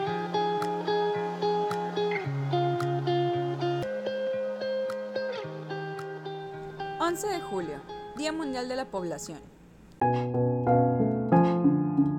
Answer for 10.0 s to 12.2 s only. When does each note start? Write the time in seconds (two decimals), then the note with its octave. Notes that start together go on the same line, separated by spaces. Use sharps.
10.01 B2 G#5
10.34 B2
10.67 B2 F5
11.00 A3
11.32 F3 G#5
11.64 D3
11.98 D3